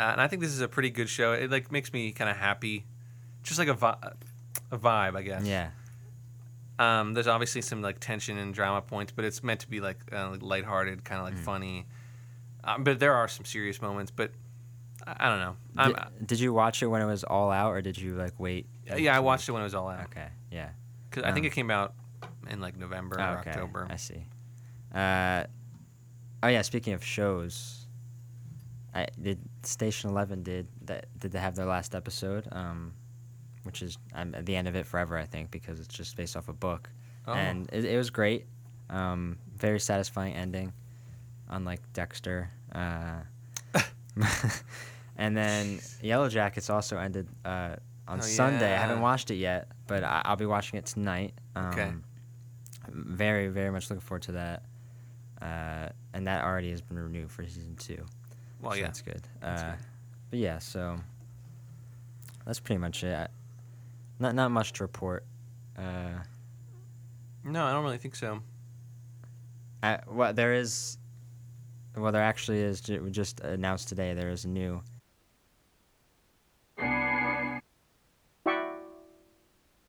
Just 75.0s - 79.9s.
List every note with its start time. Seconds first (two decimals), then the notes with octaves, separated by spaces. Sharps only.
76.79 C2 B3 D4 G#5 C7 C#7
78.46 E4 F#4 D5 E5 G5 C#6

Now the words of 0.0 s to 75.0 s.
Uh, and I think this is a pretty good show. It like makes me kind of happy, just like a vi- a vibe, I guess. Yeah. Um, there's obviously some like tension and drama points, but it's meant to be like uh, like lighthearted, kind of Mm. like funny. Um, but there are some serious moments. But I, don't know. I'm, Did, did you watch it when it was all out, or did you like wait? yeah, I watched it when it was all out. Okay, yeah. Cause I think Um, it came out in like November Oh, or okay, October. I see. Uh, oh yeah. Speaking of shows, I did Station Eleven did that? Did they have their last episode? Um, which is I'm at the end of it forever, I think, because it's just based off a book, Oh. and it, it was great. Um, very satisfying ending, unlike Dexter. Uh, and then Yellow Jackets also ended uh, on Oh, Sunday. I haven't watched it yet, but I, I'll be watching it tonight. Um, Okay. Very, very much looking forward to that. Uh, and that already has been renewed for season two. well, so yeah. that's good. That's uh, good. But yeah, so that's pretty much it. I, not not much to report. Uh, No, I don't really think so. I, well, there is. Well, there actually is. we Just announced today. There is a new